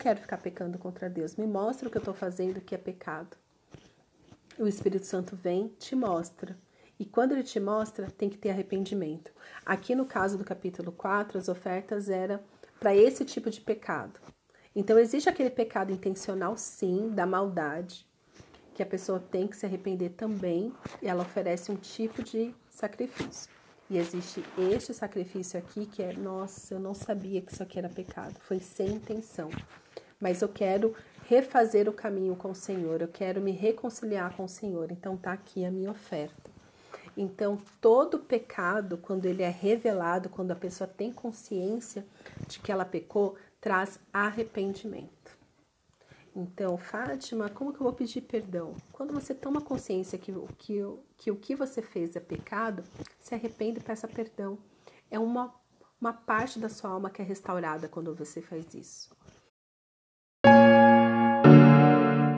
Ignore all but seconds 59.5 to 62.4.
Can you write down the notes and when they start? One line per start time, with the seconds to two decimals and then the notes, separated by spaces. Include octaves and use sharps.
60.44 A#2 C#5 G#5
61.44 D3 F#3 A#3